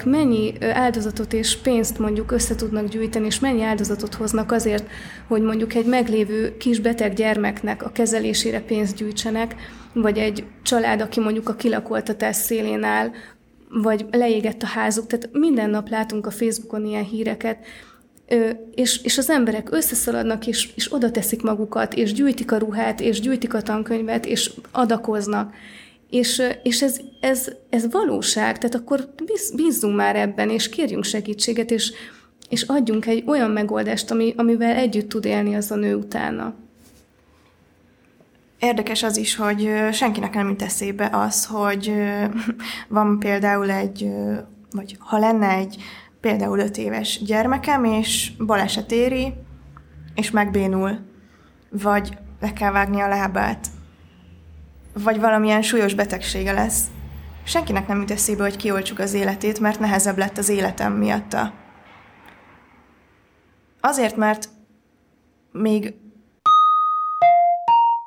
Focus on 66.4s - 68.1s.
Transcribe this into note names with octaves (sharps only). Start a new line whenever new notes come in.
D#6
F5
A#5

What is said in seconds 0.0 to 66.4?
mennyi áldozatot és pénzt mondjuk össze tudnak gyűjteni, és mennyi áldozatot hoznak azért, hogy mondjuk egy meglévő kis beteg gyermeknek a kezelésére pénzt gyűjtsenek, vagy egy család, aki mondjuk a kilakoltatás szélén áll, vagy leégett a házuk, tehát minden nap látunk a Facebookon ilyen híreket, és, és az emberek összeszaladnak, és, és oda teszik magukat, és gyűjtik a ruhát, és gyűjtik a tankönyvet, és adakoznak. És, és ez, ez, ez valóság, tehát akkor bíz, bízzunk már ebben, és kérjünk segítséget, és, és adjunk egy olyan megoldást, ami, amivel együtt tud élni az a nő utána. Érdekes az is, hogy senkinek nem jut eszébe az, hogy van például egy, vagy ha lenne egy például öt éves gyermekem, és baleset éri, és megbénul, vagy le kell vágni a lábát, vagy valamilyen súlyos betegsége lesz. Senkinek nem jut eszébe, hogy kioltsuk az életét, mert nehezebb lett az életem miatta. Azért, mert még